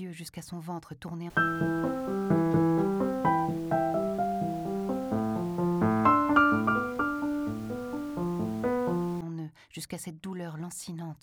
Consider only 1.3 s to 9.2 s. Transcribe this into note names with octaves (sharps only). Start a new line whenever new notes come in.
E3 E6 G6
E3
C4
G3
E3
E3
G3
C4
E3 G5 B5
E3
E3 E5 G5
G3 E5
G3 F5
E3
G3
C4
A2
F3
F3
A2
D4 C6 E6
D4
D6 F6
A2
D6 F6
B3
D4 D6 F6
D4
A2
B3
D4
F3
A2
B3
F3